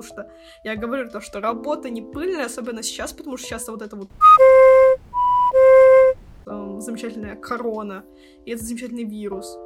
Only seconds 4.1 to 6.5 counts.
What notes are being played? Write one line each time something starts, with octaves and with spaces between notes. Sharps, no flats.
D#6
C5
B5
C5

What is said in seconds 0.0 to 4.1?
что я говорю то, что работа не пыльная, особенно сейчас, потому что сейчас вот эта вот